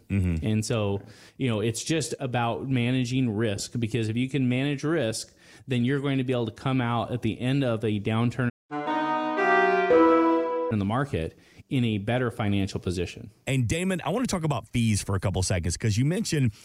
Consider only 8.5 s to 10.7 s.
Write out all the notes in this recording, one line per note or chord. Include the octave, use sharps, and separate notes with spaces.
D3
B3 D#4
F#3 F4 G4
E4 B4